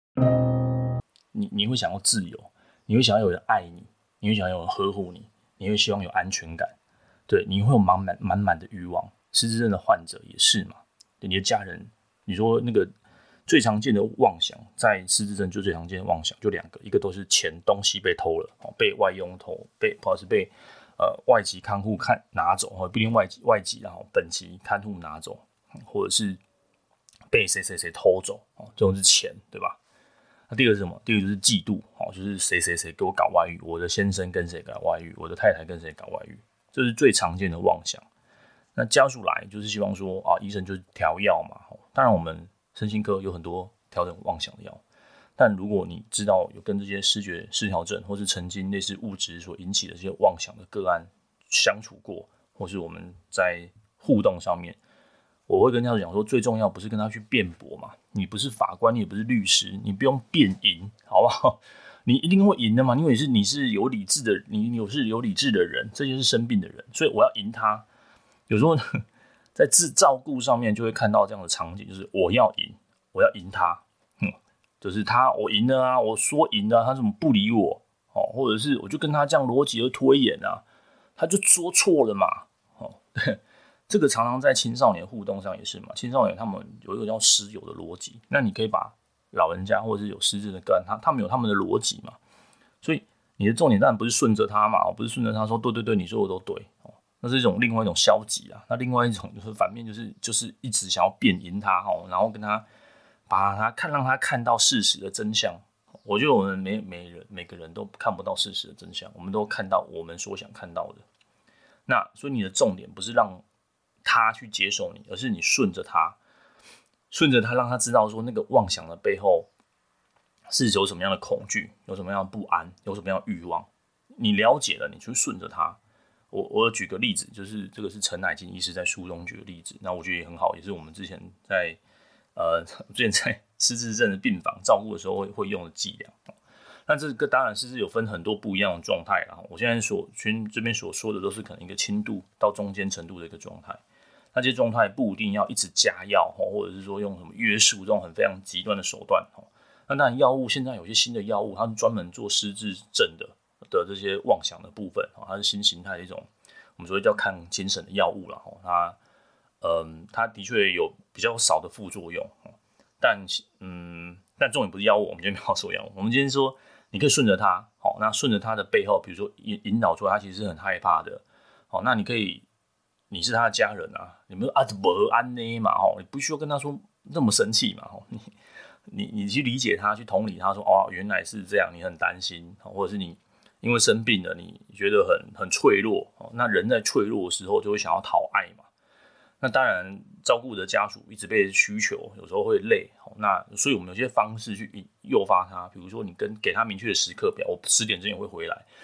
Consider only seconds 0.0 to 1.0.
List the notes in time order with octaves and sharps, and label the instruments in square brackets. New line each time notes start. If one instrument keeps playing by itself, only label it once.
[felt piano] E1 D#5 [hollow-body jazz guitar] C4